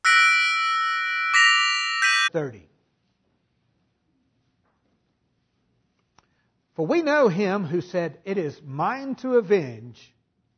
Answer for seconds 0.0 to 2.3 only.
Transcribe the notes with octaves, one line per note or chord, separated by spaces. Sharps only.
E6 F#6 A#6 B6 D7
D6 A#6 B6 F7
G6 B6 D#7 F#7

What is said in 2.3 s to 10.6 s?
30. For we know him who said, It is mine to avenge,